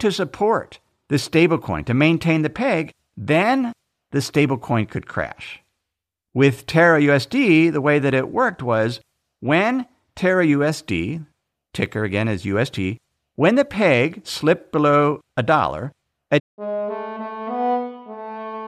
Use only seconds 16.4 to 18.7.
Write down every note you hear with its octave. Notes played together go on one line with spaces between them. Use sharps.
G#3
A3
A3
B3
A3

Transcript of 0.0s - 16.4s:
to support the stablecoin to maintain the peg, then the stablecoin could crash. With Terra USD, the way that it worked was when Terra USD, ticker again is UST, when the peg slipped below a dollar, a